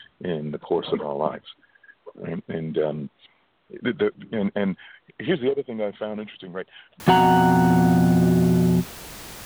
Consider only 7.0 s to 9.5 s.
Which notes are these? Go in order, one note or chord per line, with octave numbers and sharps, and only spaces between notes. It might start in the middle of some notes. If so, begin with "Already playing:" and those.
F2 B2 F#4 F#5 A#5